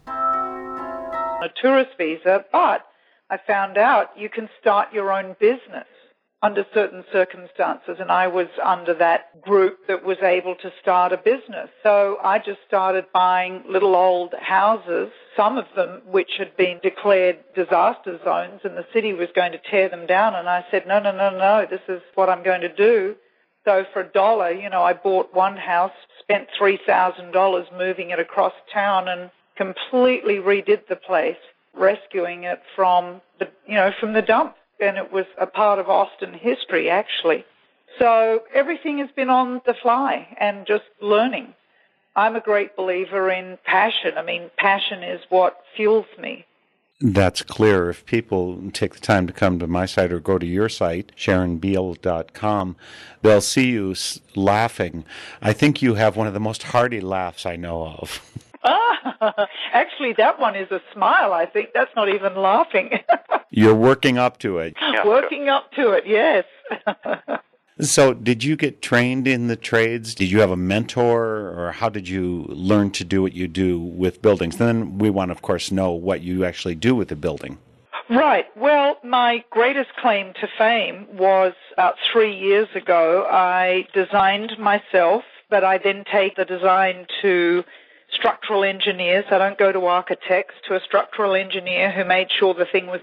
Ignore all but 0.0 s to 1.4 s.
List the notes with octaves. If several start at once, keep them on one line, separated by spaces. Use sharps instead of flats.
C4 E4 A4
F#4
C#4 E4 F4
E5 A#5